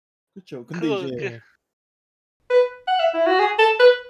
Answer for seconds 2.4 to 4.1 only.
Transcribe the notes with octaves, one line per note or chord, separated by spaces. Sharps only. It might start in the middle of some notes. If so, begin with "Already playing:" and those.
B4
F#5
E5
E4
F#4
G#4
A4
B4